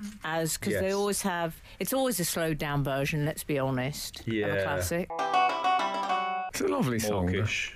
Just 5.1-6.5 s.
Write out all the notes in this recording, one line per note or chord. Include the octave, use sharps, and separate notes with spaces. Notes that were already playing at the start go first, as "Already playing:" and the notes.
Already playing: E3
C3 G4
F#4
C3 E4
F#4
G3 E4
E4
G4
F#3 F#4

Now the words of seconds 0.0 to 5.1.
as because they always have. It's always a slowed down version. Let's be honest. Of a Yeah. classic.